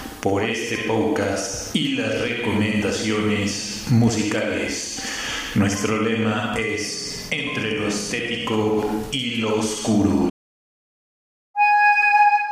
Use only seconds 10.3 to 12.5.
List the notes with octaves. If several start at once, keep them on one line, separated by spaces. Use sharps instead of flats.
G#5 G#6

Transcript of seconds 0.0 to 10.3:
por este podcast y las recomendaciones musicales. Nuestro lema es entre lo estético y lo oscuro.